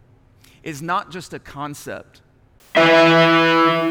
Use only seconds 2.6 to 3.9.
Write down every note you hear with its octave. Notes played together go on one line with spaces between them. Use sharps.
E4 B4 E5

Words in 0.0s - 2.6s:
is not just a concept.